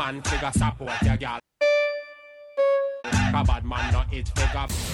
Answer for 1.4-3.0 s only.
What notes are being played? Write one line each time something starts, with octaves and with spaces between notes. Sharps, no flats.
D5
C#5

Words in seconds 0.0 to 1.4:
Man figure support your gal.